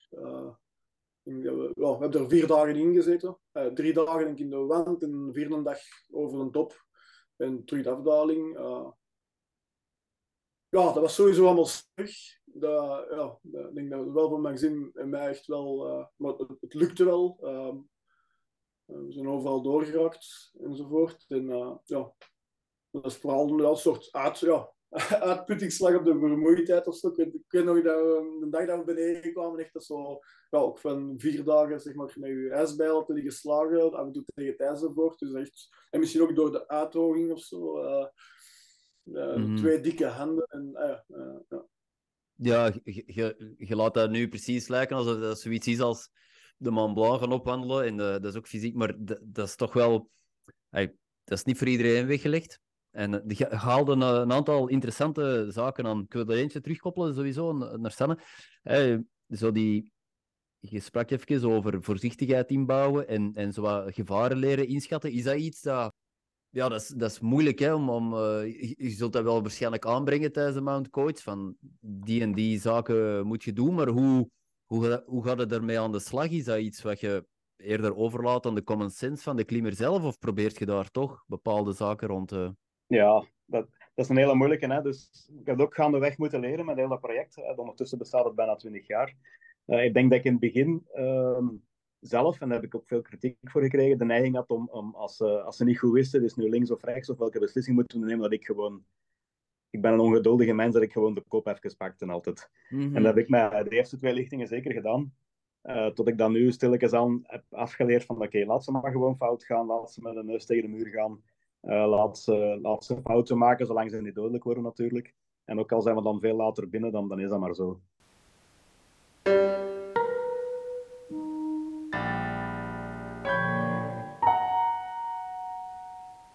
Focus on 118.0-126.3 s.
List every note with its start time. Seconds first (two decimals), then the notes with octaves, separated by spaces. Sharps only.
119.26 G3
119.96 A#4 B4
121.10 D#4
121.93 A#1 G3 G4 F#5 A6
123.25 A#2 D3 F3 C#5 G5 B5 G6
124.22 F#5 A#5